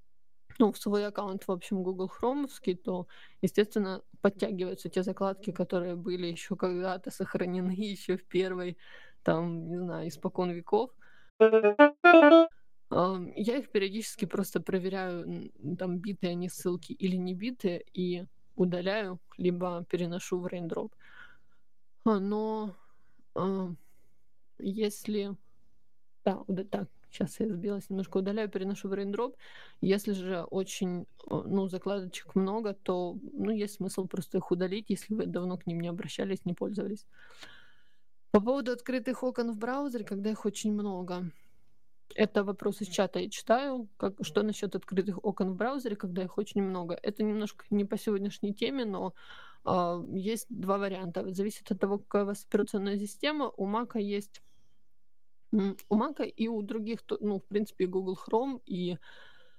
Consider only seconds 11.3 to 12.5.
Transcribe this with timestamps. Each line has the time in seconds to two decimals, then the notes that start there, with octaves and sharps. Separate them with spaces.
11.40 A3
11.52 A3
11.63 G#3
11.79 D4
12.05 F4
12.13 E4
12.22 D4
12.30 E4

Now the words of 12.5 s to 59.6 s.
Я их периодически просто проверяю, там, битые они ссылки или не битые, и удаляю, либо переношу в Raindrop. А, но если... Да, вот так, Сейчас я сбилась, немножко удаляю, переношу в Raindrop. Если же очень, ну, закладочек много, то, ну, есть смысл просто их удалить, если вы давно к ним не обращались, не пользовались. По поводу открытых окон в браузере, когда их очень много. Это вопрос из чата я читаю. Как, что насчет открытых окон в браузере, когда их очень много? Это немножко не по сегодняшней теме, но э, есть два варианта. Зависит от того, какая у вас операционная система. У Mac есть у Mac и у других, ну, в принципе, Google Chrome и